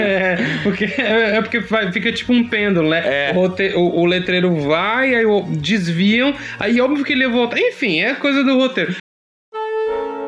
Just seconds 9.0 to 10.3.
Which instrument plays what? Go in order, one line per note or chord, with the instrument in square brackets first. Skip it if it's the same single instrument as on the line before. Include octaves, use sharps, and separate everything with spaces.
[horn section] A4
[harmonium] A3 C#4 A#4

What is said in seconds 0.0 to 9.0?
É, porque, é é porque fica tipo um pêndulo, né? É. O, o- letreiro vai, aí desviam, aí óbvio que ele ia voltar. Enfim, é coisa do roteiro.